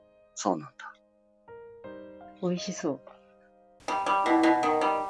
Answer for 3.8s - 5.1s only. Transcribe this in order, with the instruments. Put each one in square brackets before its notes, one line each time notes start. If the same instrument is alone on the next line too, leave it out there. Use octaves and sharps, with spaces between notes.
[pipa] G3
G3
[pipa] B2 [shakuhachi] E4
[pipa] B2
D#3
G3